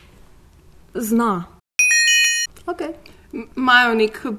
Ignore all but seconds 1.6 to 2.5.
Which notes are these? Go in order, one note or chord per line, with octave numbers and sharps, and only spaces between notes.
D#7
A#6
F#7
D#7